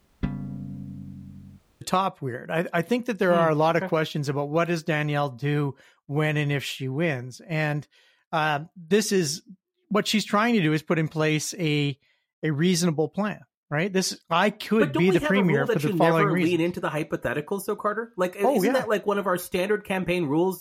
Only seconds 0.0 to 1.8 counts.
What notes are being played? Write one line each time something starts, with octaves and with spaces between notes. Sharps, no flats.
F#1 C#3 G3 B3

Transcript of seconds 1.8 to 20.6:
top weird. I, I think that there Hmm, are a lot of questions about what does Danielle do when and if she wins, and uh, this is what she's trying to do is put in place a a reasonable plan. right? This I could be the premier for the following never reason. lean into the hypotheticals, though, Carter? Like, Oh, isn't yeah. that like one of our standard campaign rules